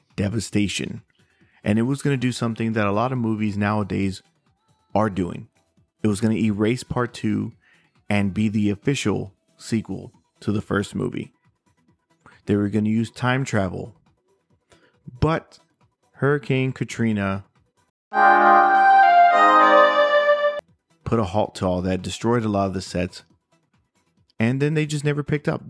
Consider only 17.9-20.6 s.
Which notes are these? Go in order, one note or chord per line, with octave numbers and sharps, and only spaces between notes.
G#3 D4 F4 G5
G5
G5
F5
G#3 C4 D#4 G#4 C5 D#5
D5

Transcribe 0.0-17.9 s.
Devastation. And it was going to do something that a lot of movies nowadays are doing. It was going to erase part two and be the official sequel to the first movie. They were going to use time travel. But Hurricane Katrina